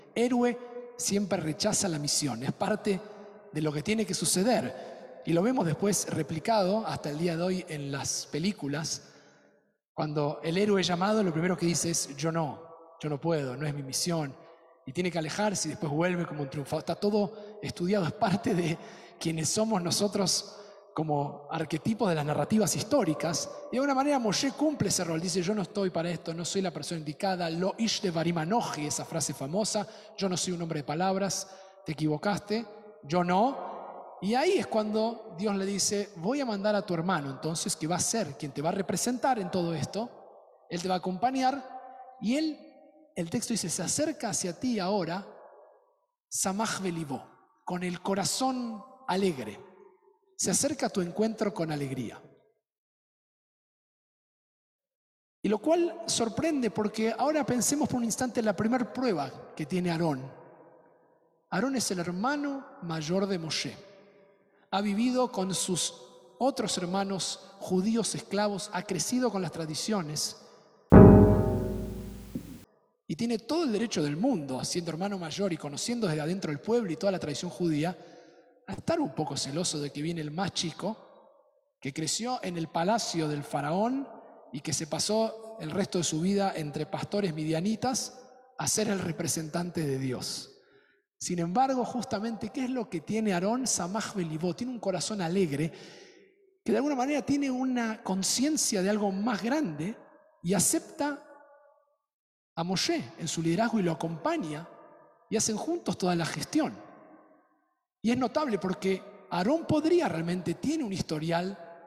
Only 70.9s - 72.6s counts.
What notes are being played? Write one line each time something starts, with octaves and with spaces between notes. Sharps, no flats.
A1 G2 B2 G#3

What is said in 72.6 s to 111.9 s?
y tiene todo el derecho del mundo, siendo hermano mayor y conociendo desde adentro el pueblo y toda la tradición judía, a estar un poco celoso de que viene el más chico que creció en el palacio del faraón y que se pasó el resto de su vida entre pastores midianitas a ser el representante de Dios. Sin embargo, justamente, ¿qué es lo que tiene Aarón Samaj Belibó? Tiene un corazón alegre que de alguna manera tiene una conciencia de algo más grande y acepta a Moshe en su liderazgo y lo acompaña y hacen juntos toda la gestión. Y es notable porque Aarón podría realmente, tiene un historial